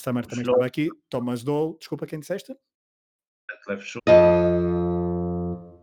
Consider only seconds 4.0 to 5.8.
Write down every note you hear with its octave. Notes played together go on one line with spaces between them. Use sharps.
F2 F4 D#5